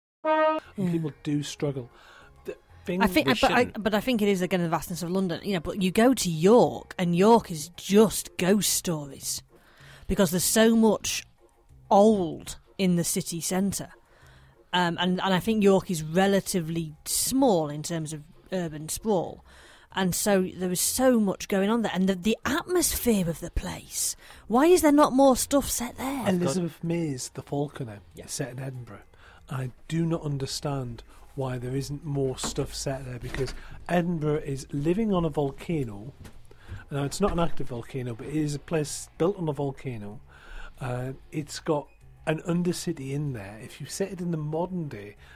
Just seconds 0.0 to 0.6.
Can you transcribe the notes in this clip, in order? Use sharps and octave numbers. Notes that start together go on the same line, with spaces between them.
D#4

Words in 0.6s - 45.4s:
and Yeah. people do struggle. The thing I think, but I, but I think it is again the vastness of London. You know, but you go to York, and York is just ghost stories because there's so much old in the city centre, um, and and I think York is relatively small in terms of urban sprawl. And so there was so much going on there, and the, the atmosphere of the place. Why is there not more stuff set there? Elizabeth May's The Falconer Yeah. is set in Edinburgh. I do not understand why there isn't more stuff set there because Edinburgh is living on a volcano. Now, it's not an active volcano, but it is a place built on a volcano. Uh, it's got an undercity in there. If you set it in the modern day,